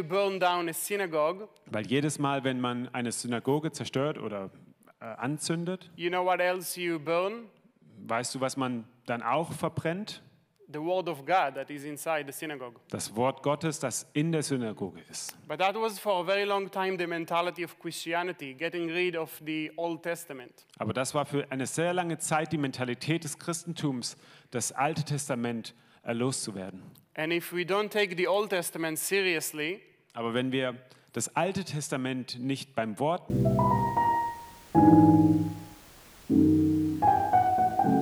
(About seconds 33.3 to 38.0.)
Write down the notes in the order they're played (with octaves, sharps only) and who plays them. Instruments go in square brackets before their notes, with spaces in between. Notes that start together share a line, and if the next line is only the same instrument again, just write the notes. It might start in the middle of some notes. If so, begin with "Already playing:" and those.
Already playing: [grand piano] C2 A#2 G3 B3
E5
B5
A#5
A#5
A#1 G#2 E3 G#5
F#2 D#3 F#3 A3
G#5
G5
F#5
F#5
G5
C#3 F#3 A3 F#5